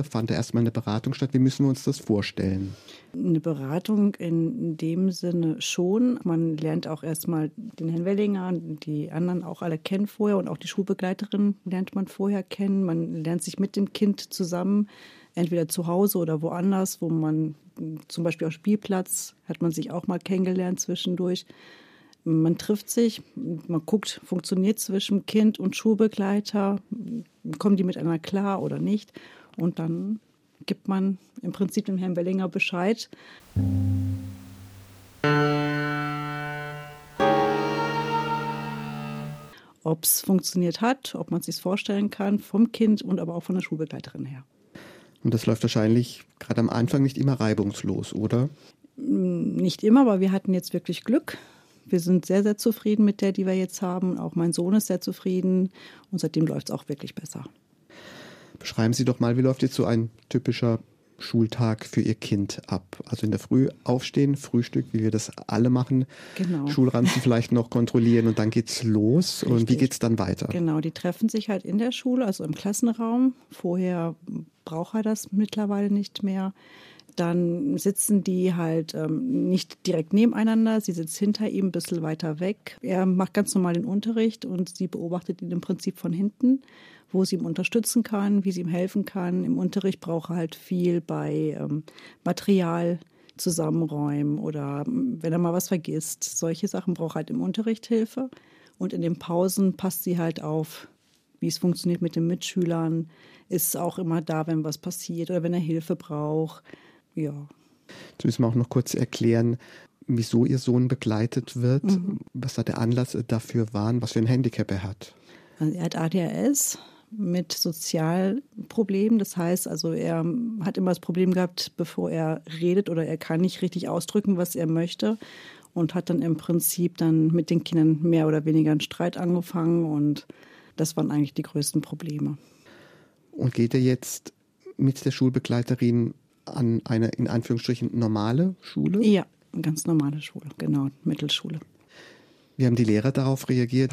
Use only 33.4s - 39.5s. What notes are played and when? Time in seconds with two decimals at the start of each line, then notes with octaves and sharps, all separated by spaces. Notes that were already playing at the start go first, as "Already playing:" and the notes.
33.56 G2 C4
35.24 D3
37.20 D2 A2 D#4 G4 G#4 A#4 C#5